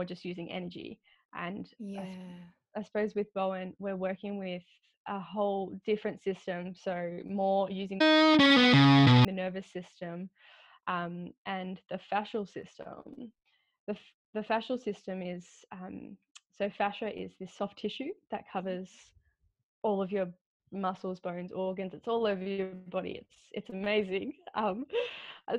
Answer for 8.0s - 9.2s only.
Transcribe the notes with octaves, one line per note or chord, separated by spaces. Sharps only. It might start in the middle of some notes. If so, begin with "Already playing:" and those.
Already playing: D#4
C#4
B3
C#3
B2